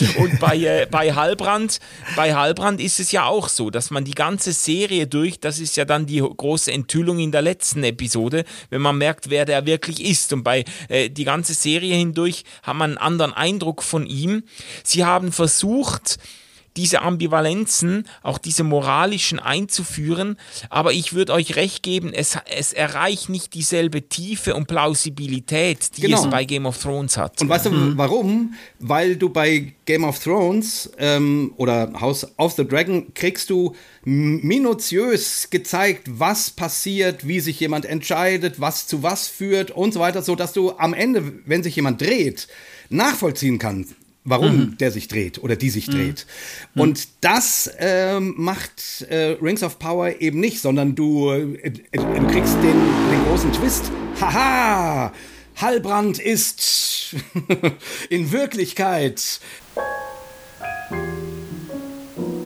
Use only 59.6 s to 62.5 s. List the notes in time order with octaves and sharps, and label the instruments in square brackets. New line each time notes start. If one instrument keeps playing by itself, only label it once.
[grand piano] C5 C#5 G#5 A5 C#6 G#6
F5 F#5 D#6 G#6 D#7
E2 F4 G4 C6 G#6 C7
D#3 F3
C#4 C#5
F3 F#3 A#3 B3 D#4 F4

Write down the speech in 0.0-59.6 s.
Und bei, äh, bei Halbrand, bei Halbrand ist es ja auch so, dass man die ganze Serie durch, das ist ja dann die große Enthüllung in der letzten Episode, wenn man merkt, wer der wirklich ist. Und bei äh, die ganze Serie hindurch hat man einen anderen Eindruck von ihm. Sie haben versucht, diese Ambivalenzen, auch diese moralischen einzuführen. Aber ich würde euch recht geben, es, es erreicht nicht dieselbe Tiefe und Plausibilität, die genau. es bei Game of Thrones hat. Und weißt du mhm. warum? Weil du bei Game of Thrones ähm, oder House of the Dragon kriegst du minutiös gezeigt, was passiert, wie sich jemand entscheidet, was zu was führt und so weiter, so dass du am Ende, wenn sich jemand dreht, nachvollziehen kannst warum mhm. der sich dreht oder die sich mhm. dreht. Mhm. Und das ähm, macht äh, Rings of Power eben nicht, sondern du, äh, du kriegst den, den großen Twist. Haha! Hallbrand ist in Wirklichkeit